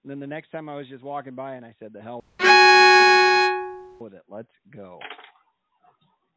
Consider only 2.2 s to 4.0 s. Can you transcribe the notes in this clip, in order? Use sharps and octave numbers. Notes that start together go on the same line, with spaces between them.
F#4 G#5